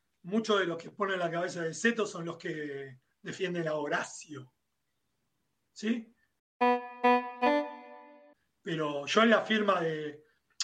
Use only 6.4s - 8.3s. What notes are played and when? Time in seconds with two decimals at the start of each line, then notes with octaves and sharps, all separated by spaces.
6.61 B3
7.04 B3
7.42 B3
7.46 D4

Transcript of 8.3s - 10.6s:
Pero yo en la firma de.